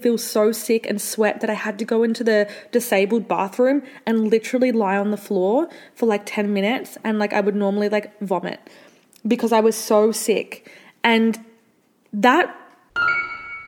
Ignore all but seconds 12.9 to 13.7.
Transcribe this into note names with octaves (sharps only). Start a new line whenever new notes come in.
F6
E6
C#7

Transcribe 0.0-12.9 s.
feel so sick and sweat that I had to go into the disabled bathroom and literally lie on the floor for like 10 minutes. And like, I would normally like vomit because I was so sick. And that